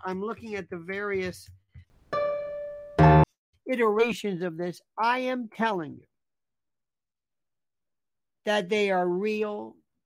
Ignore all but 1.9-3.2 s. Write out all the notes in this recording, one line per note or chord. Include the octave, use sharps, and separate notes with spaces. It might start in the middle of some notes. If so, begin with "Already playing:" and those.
D5
D#2 A5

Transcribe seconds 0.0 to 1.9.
I'm looking at the various